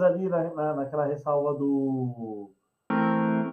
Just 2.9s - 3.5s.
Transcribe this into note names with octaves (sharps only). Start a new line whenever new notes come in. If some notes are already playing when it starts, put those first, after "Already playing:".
Already playing: E3 A3 C4 A#4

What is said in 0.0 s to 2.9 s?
ali na, na, naquela ressalva do,